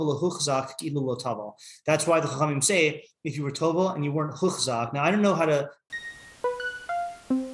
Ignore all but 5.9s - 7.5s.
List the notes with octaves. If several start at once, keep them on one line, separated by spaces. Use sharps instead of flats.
A#6
B4
F#6
F5
C4